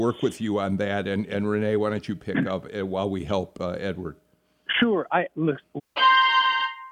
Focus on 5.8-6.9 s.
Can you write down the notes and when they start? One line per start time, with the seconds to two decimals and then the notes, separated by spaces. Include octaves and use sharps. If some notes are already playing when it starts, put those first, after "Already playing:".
5.97 A#5 C6 G6